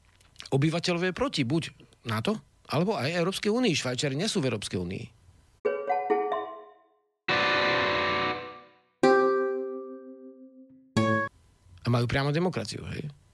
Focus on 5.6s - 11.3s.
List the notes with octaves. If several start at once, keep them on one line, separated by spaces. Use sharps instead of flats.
G#4 B4 C#5
C#5 F#5 A5
E4 G#4 F#5 A5
E5 C6
F#4 B4 C5 D5
C4 G4
A2 C#5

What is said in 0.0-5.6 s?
obyvateľov je proti buď NATO, alebo aj Európskej únii. Švajčiari nie sú v Európskej únii.